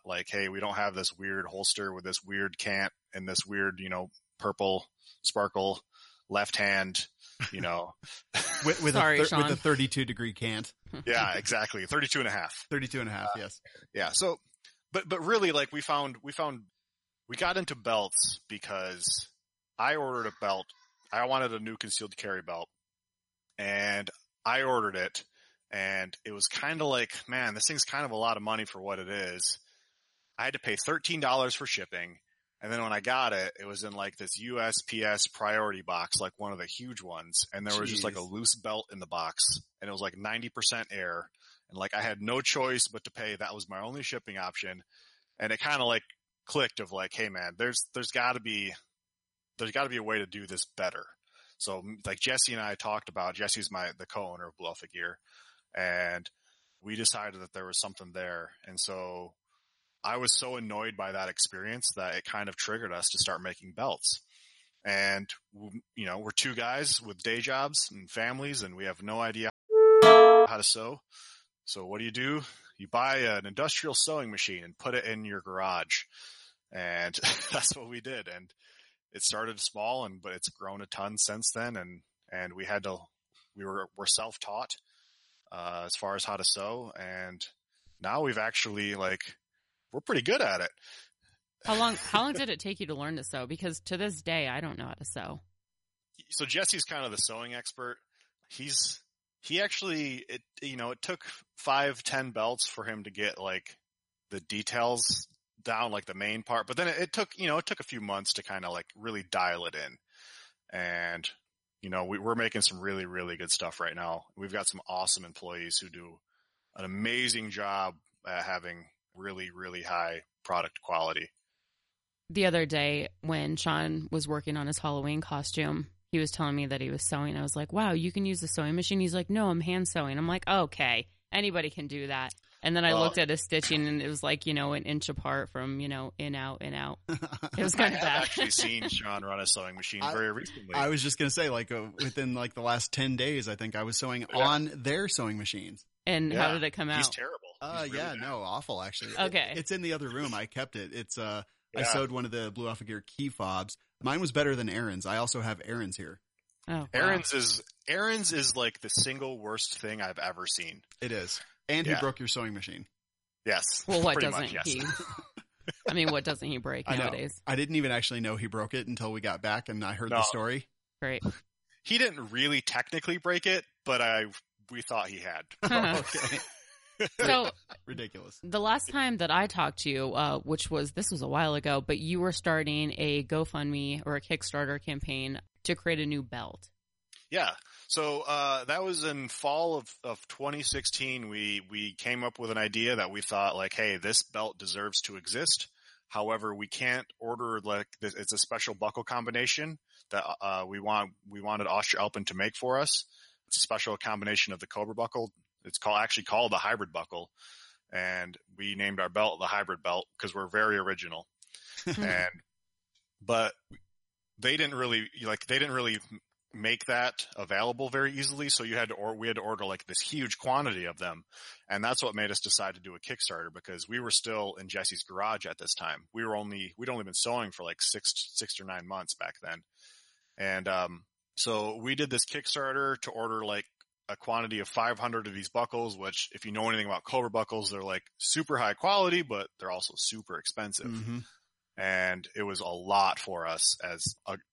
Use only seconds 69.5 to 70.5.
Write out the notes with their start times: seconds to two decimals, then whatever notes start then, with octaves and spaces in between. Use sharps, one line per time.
69.71 A4
70.02 A#3 E4